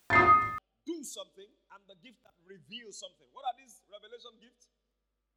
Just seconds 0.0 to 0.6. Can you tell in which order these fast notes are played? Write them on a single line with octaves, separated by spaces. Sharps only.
A6 C7 D#6